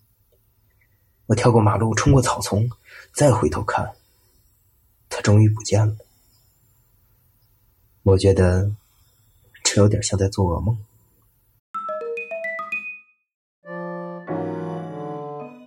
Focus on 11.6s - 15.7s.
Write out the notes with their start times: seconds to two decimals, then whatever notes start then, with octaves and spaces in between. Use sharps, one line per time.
11.74 E6
11.89 D#5
12.01 A#4
12.17 D#7
12.31 E5
12.44 B6
12.59 D#6
12.72 D#7
13.65 F3 D5
14.27 G#2 E3 F#3 A#3 C#4 F4 F#4 B4
14.85 D3
15.40 B3 D#5